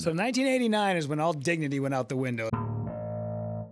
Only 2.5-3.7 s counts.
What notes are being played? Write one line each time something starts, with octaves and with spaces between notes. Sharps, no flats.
D1 A2 A#3
A1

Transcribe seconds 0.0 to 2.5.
So 1989 is when all dignity went out the window.